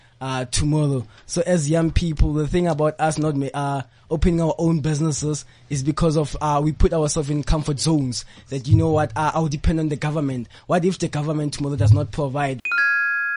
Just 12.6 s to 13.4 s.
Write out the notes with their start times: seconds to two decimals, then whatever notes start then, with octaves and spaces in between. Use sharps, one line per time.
12.65 D#7
12.72 F6
12.78 G#6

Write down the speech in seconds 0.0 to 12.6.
uh, tomorrow. So as young people, the thing about us not uh, opening our own businesses is because of uh, we put ourselves in comfort zones. That you know what, uh, I'll depend on the government. What if the government tomorrow does not provide?